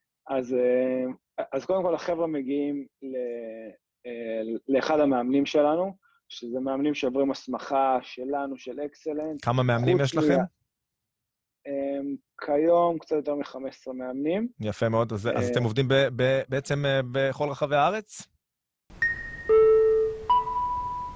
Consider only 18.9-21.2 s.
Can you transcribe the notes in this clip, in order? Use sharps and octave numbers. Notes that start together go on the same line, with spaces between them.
A#6
A4
B5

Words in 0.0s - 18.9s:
אז, אה, אז קודם כל החבר'ה מגיעים ל, לאחד המאמנים שלנו, שזה מאמנים שעוברים הסמכה שלנו, של אקסלנט. כמה מאמנים יש לכם? מה- אה, כיום קצת יותר מ-15 מאמנים. יפה מאוד. אז, אז אה, אתם עובדים ב, ב, בעצם אה, בכל רחבי הארץ?